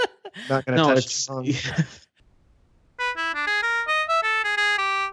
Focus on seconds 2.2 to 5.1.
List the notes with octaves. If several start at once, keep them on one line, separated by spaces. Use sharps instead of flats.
B4
E4
D4
G#4
A#4
D#5
E5
A4
G#4
G#4
G4